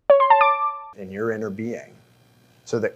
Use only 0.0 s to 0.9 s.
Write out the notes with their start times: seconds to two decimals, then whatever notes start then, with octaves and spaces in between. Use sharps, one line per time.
0.10 C#5
0.20 C6
0.30 A5
0.41 D6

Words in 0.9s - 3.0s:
in your inner being, so that